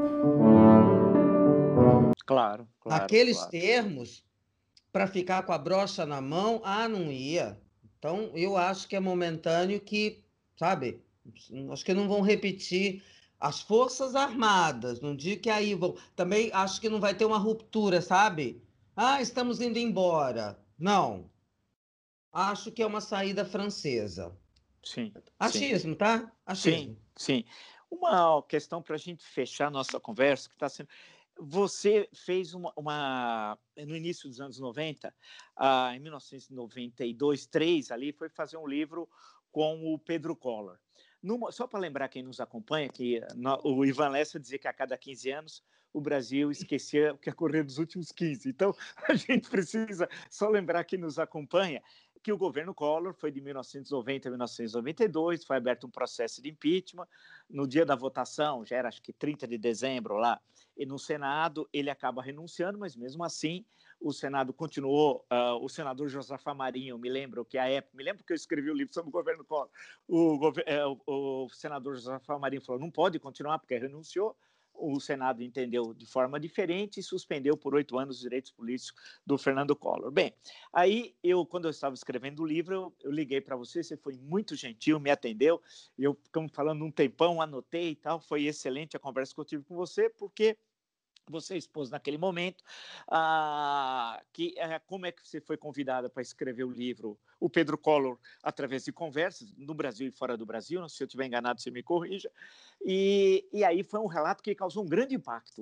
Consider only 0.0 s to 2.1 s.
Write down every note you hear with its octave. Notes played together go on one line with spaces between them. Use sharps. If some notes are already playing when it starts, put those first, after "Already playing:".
Already playing: D4
D3
A2 A3
F#2
G3
D4
D3
F#1 B2 B3